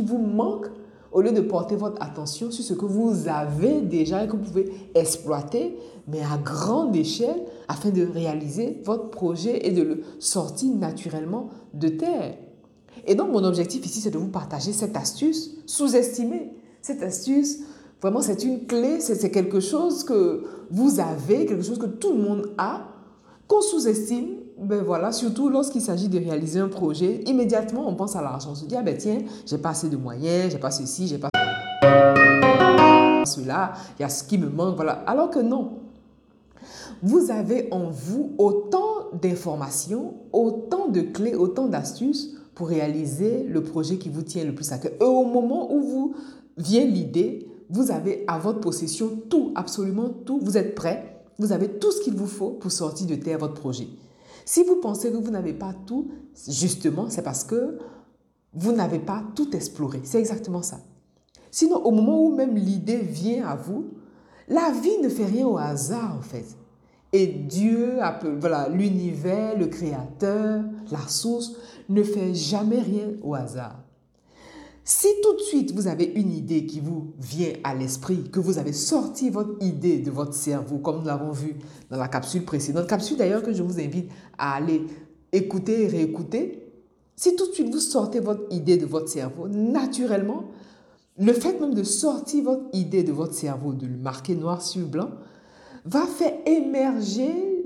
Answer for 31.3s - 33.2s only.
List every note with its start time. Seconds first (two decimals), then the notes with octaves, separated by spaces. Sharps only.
31.34 F#5
31.82 C#3
32.16 D#5
32.42 C4
32.60 F#4
32.78 D#4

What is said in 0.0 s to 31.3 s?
vous manque au lieu de porter votre attention sur ce que vous avez déjà et que vous pouvez exploiter, mais à grande échelle, afin de réaliser votre projet et de le sortir naturellement de terre. Et donc, mon objectif ici, c'est de vous partager cette astuce sous-estimée. Cette astuce, vraiment, c'est une clé, c'est quelque chose que vous avez, quelque chose que tout le monde a, qu'on sous-estime ben voilà, surtout lorsqu'il s'agit de réaliser un projet, immédiatement on pense à l'argent. On se dit, ah ben tiens, j'ai pas assez de moyens, j'ai pas ceci, j'ai pas